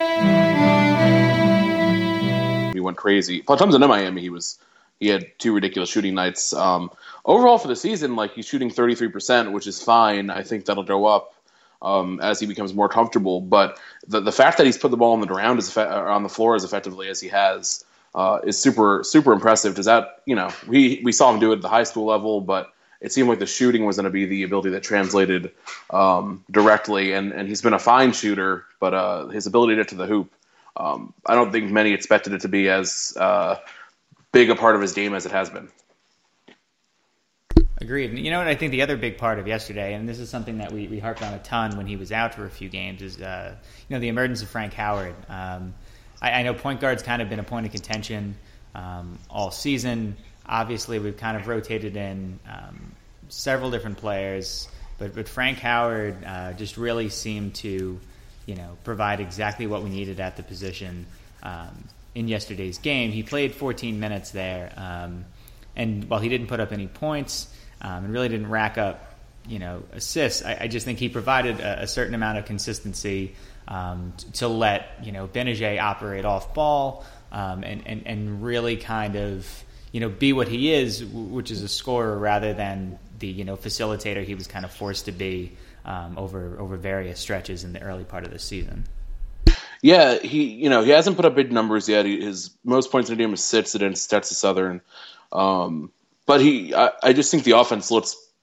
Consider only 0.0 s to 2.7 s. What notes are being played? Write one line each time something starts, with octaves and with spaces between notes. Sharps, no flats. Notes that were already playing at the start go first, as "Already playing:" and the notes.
Already playing: E4
A2 E3 G3
B2 G3 D4
B2 G3 E4
A2 G3
A2 F#3 E4
B2 G3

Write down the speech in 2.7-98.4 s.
He went crazy. But Clemson in Miami, he was he had two ridiculous shooting nights. Um, overall for the season, like he's shooting thirty three percent, which is fine. I think that'll go up um, as he becomes more comfortable. But the the fact that he's put the ball on the ground as on the floor as effectively as he has uh, is super super impressive. Does that you know we we saw him do it at the high school level, but it seemed like the shooting was going to be the ability that translated um, directly, and and he's been a fine shooter, but uh, his ability to get to the hoop, um, I don't think many expected it to be as uh, big a part of his game as it has been. Agreed. You know what? I think the other big part of yesterday, and this is something that we, we harped on a ton when he was out for a few games, is uh, you know the emergence of Frank Howard. Um, I, I, know point guard's kind of been a point of contention um, all season. Obviously, we've kind of rotated in um, several different players, but but Frank Howard uh, just really seemed to you know provide exactly what we needed at the position um, in yesterday's game. He played 14 minutes there, um, and while he didn't put up any points um, and really didn't rack up you know assists, I, I just think he provided a, a certain amount of consistency um, to let you know Gbinije operate off ball um, and, and and really kind of you know be what he is, which is a scorer rather than the you know facilitator he was kind of forced to be um, over over various stretches in the early part of the season. Yeah, he you know he hasn't put up big numbers yet. He, his most points in the game is six against Texas Southern, um, but he I, I just think the offense looks